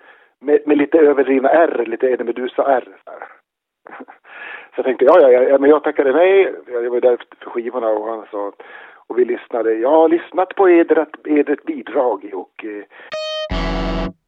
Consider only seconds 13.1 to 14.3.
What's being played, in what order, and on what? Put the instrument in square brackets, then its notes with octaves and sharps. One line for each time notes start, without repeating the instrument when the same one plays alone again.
[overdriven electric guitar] D#5
[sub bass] E1 [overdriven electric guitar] F#2 E3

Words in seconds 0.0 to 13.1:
med, med lite överdrivna R, lite Eddie Medusa-R. Så jag tänkte, ja, ja, ja, men jag tackade nej. Jag var där för skivorna och han sa, och vi lyssnade. Jag har lyssnat på edert, edert bidrag och eh,